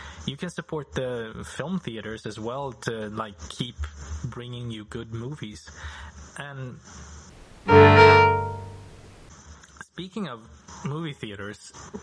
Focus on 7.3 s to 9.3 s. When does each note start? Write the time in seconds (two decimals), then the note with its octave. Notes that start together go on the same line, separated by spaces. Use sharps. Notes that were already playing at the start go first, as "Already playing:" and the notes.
7.68 G2 D3 A3 A#4
7.96 A#4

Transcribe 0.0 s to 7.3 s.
you can support the film theaters as well to like keep bringing you good movies. And